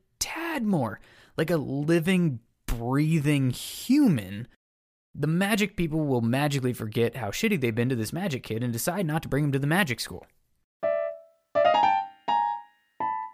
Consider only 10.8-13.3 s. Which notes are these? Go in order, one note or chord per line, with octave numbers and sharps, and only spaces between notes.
D5 E5
D5 E5
D#5 F5
G#5 A#5
G5 A5
G#5 A#5
A5 B5